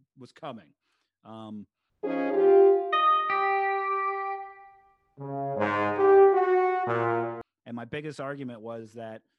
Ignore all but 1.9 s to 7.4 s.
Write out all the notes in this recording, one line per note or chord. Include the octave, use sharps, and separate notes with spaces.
F3 C#4 D#4 G#4
F4 G4
D#5
G4
C#3
G#2
G4
F#4
A#2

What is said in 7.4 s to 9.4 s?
and my biggest argument was that